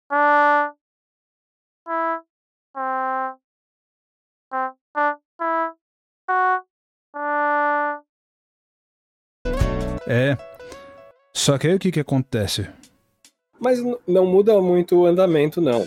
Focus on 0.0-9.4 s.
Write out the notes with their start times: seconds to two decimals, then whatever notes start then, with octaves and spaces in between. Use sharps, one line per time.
0.13 D4
1.88 E4
2.77 C4
4.52 C4
4.96 D4
5.40 E4
6.28 F#4
7.16 D4